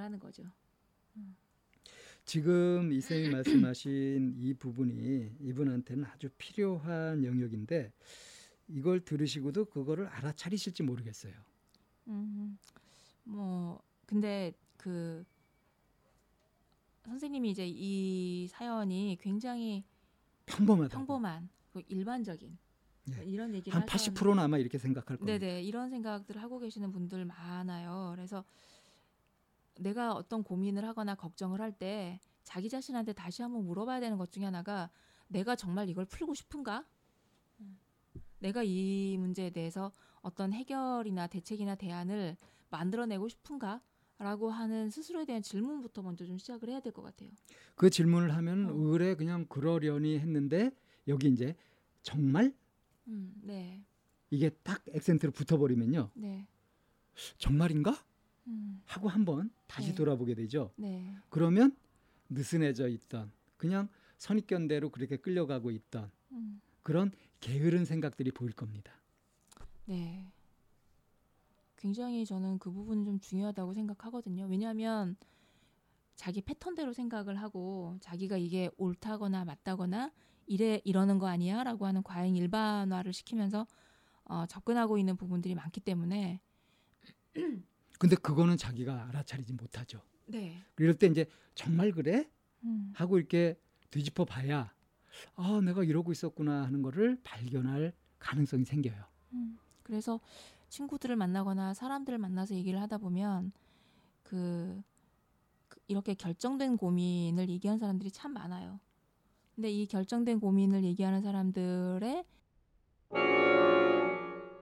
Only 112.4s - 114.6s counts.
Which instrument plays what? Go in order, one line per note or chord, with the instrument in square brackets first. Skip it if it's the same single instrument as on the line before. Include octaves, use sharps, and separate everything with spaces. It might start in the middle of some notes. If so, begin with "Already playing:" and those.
[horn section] A#2 F3 F#3 C#4 D4 G#4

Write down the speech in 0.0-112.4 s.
하는 거죠. 지금 이쌤이 말씀하신 이 부분이 이분한테는 아주 필요한 영역인데 이걸 들으시고도 그거를 알아차리실지 모르겠어요. 음, 뭐 근데 그 선생님이 이제 이 사연이 굉장히 평범하다. 평범한 그 일반적인 예. 이런 얘기를 한 하셨는데 80%는 아마 이렇게 생각할 겁니다. 네네 이런 생각들을 하고 계시는 분들 많아요. 그래서 내가 어떤 고민을 하거나 걱정을 할때 자기 자신한테 다시 한번 물어봐야 되는 것 중에 하나가 내가 정말 이걸 풀고 싶은가? 내가 이 문제에 대해서 어떤 해결이나 대책이나 대안을 만들어내고 싶은가? 라고 하는 스스로에 대한 질문부터 먼저 좀 시작을 해야 될것 같아요. 그 질문을 하면 어. 의뢰 그냥 그러려니 했는데 여기 이제 정말 음, 네, 이게 딱 액센트로 붙어버리면요. 네, 정말인가? 음, 하고 한번 다시 네. 돌아보게 되죠. 네, 그러면 느슨해져 있던 그냥 선입견대로 그렇게 끌려가고 있던 음, 그런 게으른 생각들이 보일 겁니다. 네. 굉장히 저는 그 부분 좀 중요하다고 생각하거든요. 왜냐하면 자기 패턴대로 생각을 하고 자기가 이게 옳다거나 맞다거나 이래 이러는 거 아니야라고 하는 과잉 일반화를 시키면서 어, 접근하고 있는 부분들이 많기 때문에 근데 그거는 자기가 알아차리지 못하죠. 네, 이럴 때 이제 정말 그래? 음, 하고 이렇게 뒤집어 봐야 아, 내가 이러고 있었구나 하는 거를 발견할 가능성이 생겨요. 음. 그래서 친구들을 만나거나 사람들을 만나서 얘기를 하다 보면 그, 그 이렇게 결정된 고민을 얘기하는 사람들이 참 많아요. 근데 이 결정된 고민을 얘기하는 사람들의